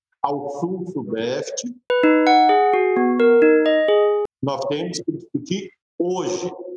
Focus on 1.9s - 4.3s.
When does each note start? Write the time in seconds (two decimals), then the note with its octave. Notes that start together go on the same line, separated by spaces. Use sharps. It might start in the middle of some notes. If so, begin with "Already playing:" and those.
Already playing: B4
2.03 D#4
2.27 F#5
2.49 G#4
2.73 F#4
2.97 B3
3.20 A#4
3.42 D#4
3.66 D#5
3.88 G#4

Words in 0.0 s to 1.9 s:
ao sul-sudeste,